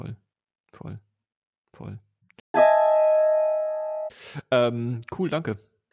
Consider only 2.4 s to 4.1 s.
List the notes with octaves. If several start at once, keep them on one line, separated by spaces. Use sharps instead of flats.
D#5 E5 G#5 A5